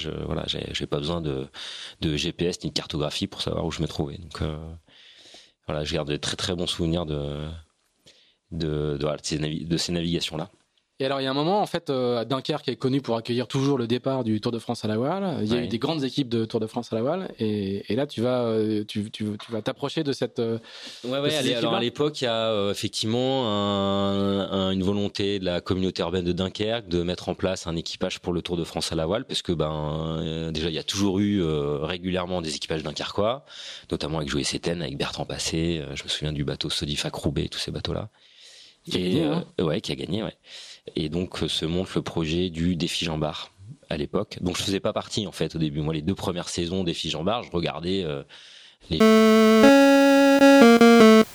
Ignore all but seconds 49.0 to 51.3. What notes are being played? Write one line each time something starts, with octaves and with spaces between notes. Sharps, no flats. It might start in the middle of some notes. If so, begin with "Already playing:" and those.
Already playing: A3
C#4
C#4
A#3
A#3
A3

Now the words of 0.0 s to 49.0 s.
je voilà, j'ai pas besoin de, de GPS ni de cartographie pour savoir où je me trouvais. Donc voilà, je garde de très très bons souvenirs de de, de, ces, de ces navigations là. Et alors, il y a un moment, en fait, euh, Dunkerque est connu pour accueillir toujours le départ du Tour de France à la voile. Il y a eu des grandes équipes de Tour de France à la voile, et, et là, tu vas, euh, tu, tu, tu vas t'approcher de cette. Euh, ouais, ouais. alors à l'époque, il y a euh, effectivement un, une volonté de la communauté urbaine de Dunkerque de mettre en place un équipage pour le Tour de France à la voile, parce que ben déjà, il y a toujours eu régulièrement des équipages dunkerquois, notamment avec Joël Séten, avec Bertrand Passé. je me souviens du bateau Sodifac Roubaix, tous ces bateaux-là. Et, hein. ouais, qui a gagné, ouais. Et donc euh, se monte le projet du défi Jean Bar à l'époque. Donc je faisais pas partie en fait au début. Moi les deux premières saisons défi Jean Bar, je regardais euh, les